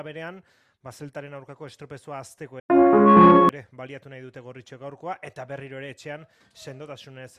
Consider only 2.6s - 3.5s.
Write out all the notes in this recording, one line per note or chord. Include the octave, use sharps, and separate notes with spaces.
C#4 F4
G#3
C#6
F3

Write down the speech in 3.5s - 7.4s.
ere baliatu nahi dute gorritxo gaurkoa eta berriro ere etxean sendotasunez